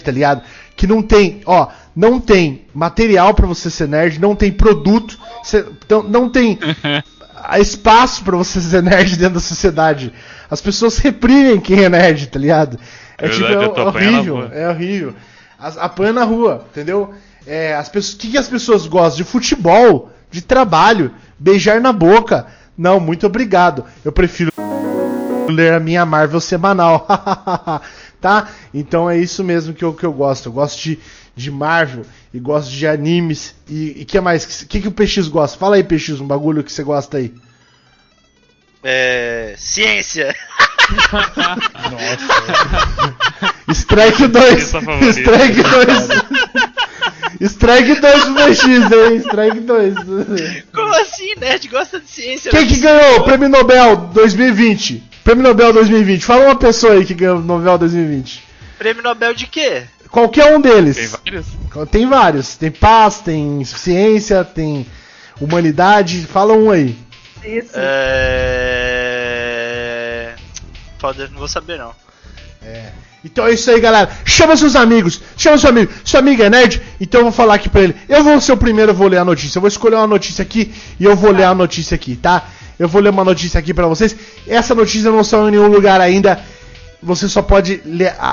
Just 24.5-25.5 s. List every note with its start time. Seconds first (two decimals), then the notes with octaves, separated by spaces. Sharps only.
24.57 G#2 D#4
24.71 C#4
24.84 B3
24.93 F#3 C#4
25.30 B3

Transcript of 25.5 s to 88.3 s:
ler a minha Marvel semanal. tá? Então é isso mesmo que eu, que eu gosto. Eu gosto de, de Marvel e gosto de animes. E o que mais? O que, que o PX gosta? Fala aí, PX, um bagulho que você gosta aí. É. Ciência! Strike 2! Essa favorita. Strike 2! Strike 2 pro PX, hein? Strike 2. Como assim, nerd gosta de ciência? Quem que ganhou o Prêmio Nobel 2020? Prêmio Nobel 2020. Fala uma pessoa aí que ganhou o Nobel 2020. Prêmio Nobel de quê? Qualquer um deles. Tem vários? Tem vários. Tem paz, tem ciência, tem humanidade. Fala um aí. Isso. É. Foda, não vou saber não. Então é isso aí, galera. Chama seus amigos. Chama seu amigo. Seu amigo é nerd, então eu vou falar aqui pra ele. Eu vou ser o primeiro, eu vou ler a notícia. Eu vou escolher uma notícia aqui e eu vou ler a notícia aqui, tá? Eu vou ler uma notícia aqui pra vocês. Essa notícia não saiu em nenhum lugar ainda. Você só pode ler,